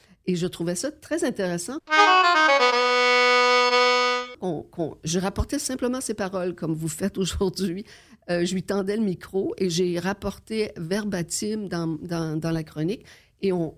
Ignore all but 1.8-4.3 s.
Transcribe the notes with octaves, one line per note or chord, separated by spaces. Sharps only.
D#4
G#4
F#4
F4
D#4
C#4
B3
B3
B3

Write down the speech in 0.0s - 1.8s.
Et je trouvais ça très intéressant